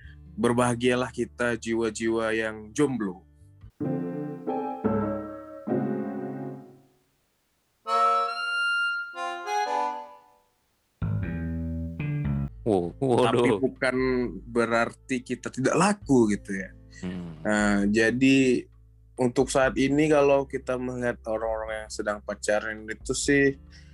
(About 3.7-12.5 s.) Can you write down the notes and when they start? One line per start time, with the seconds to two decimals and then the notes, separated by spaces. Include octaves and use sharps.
3.80 D3 F3 C4
4.47 C4 A4 D5 G5 G#5
4.84 C#2 G#2 A4 C#5 E6
5.01 D#4 C#5
5.67 A2 C#3 G#3 C4 F#4
7.88 A#3 C#5 E6
8.28 F6
9.16 C4 F4
9.46 G#4 F#5 G#5
9.66 B3 D4
11.02 G#1
11.22 E2
12.00 D3
12.24 C#2